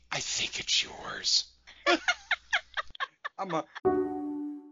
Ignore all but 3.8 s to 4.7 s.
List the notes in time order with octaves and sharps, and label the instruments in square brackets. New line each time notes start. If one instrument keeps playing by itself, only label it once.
[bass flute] D4 [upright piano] F#4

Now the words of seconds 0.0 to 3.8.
I think it's yours. I'm a,